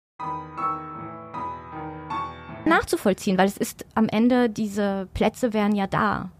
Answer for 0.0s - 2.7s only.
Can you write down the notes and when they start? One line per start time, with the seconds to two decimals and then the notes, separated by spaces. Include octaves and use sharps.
0.19 E2 D#3 B5 D#6
0.57 E2 D#3 C#6 E6
0.95 A2 E3
1.34 E2 B2 B5 D#6
1.72 E2 D#3
2.10 E2 B2 A5 C#6
2.49 A2 E3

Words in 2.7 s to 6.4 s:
nachzuvollziehen, weil es ist am Ende, diese Plätze wären ja da.